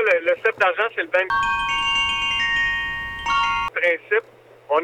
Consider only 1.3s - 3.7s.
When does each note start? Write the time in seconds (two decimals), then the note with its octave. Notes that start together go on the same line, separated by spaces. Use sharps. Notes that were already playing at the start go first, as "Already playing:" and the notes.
Already playing: A#5 C#6 G6
1.43 D#7 G7
1.59 G7
1.69 C#7 F7
1.78 G7
1.83 C#7 F7
1.95 C#7 F7
2.09 D#7 G7
2.22 C#7 F7
2.31 C7
2.39 A#6 C#7
2.56 D#7 G7
3.19 G7
3.26 A#5 C#6 F6 C#7 F7
3.43 C7 D#7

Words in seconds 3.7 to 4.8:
principe. On